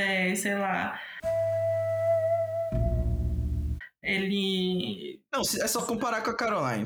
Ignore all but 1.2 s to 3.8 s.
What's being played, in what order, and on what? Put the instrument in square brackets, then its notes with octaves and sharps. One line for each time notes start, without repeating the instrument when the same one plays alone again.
[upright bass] G#2 [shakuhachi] E5
[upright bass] D1 A#1